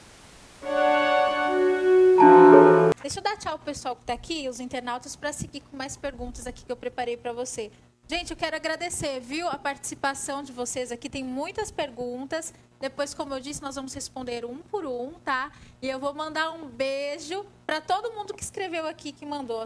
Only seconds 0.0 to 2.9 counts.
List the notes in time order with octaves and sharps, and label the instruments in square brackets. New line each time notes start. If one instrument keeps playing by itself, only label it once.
[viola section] D4 C#5 F#5
F#4
[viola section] E3 F3 F#4 [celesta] D4 A5 A#5
[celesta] G#4 A4 C#5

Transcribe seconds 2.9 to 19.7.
Deixa eu dar tchau pro pessoal que está aqui, os internautas, para seguir com mais perguntas aqui que eu preparei para você. Gente, eu quero agradecer, viu, a participação de vocês aqui. Tem muitas perguntas. Depois, como eu disse, nós vamos responder um por um, tá? E eu vou mandar um beijo para todo mundo que escreveu aqui, que mandou.